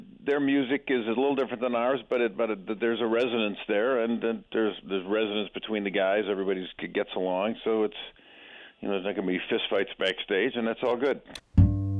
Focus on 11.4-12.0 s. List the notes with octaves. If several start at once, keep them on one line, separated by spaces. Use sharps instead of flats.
G2